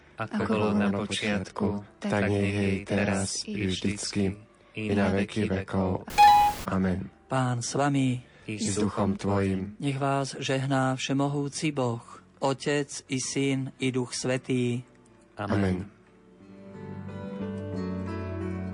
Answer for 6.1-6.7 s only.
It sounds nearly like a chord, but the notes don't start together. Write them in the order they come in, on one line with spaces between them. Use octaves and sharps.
G#5 A5 B5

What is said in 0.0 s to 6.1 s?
ako bolo na počiatku, tak nech jej teraz i vždycky, i na veky vekov.